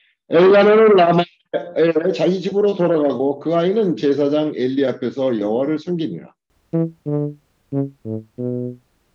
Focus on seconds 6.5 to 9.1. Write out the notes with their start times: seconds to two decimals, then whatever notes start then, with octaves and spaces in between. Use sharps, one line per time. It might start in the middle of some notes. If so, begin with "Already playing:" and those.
6.73 E3
7.06 D3
7.73 C#3
8.06 A2
8.38 B2